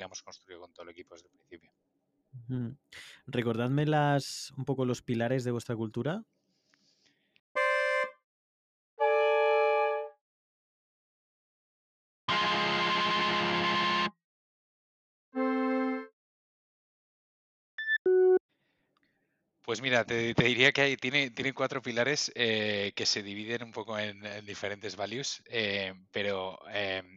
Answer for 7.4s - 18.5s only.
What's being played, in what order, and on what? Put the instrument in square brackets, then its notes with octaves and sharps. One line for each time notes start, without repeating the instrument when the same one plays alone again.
[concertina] C5 D5 C6
[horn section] A4 D5 G#5
[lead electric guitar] F3 G#3
[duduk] C4 [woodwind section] A4 C5
[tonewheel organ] A6
F#4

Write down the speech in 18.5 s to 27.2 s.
Pues mira, te, diría que hay, tiene, tiene cuatro pilares eh, que se dividen un poco en, diferentes values, eh, pero eh,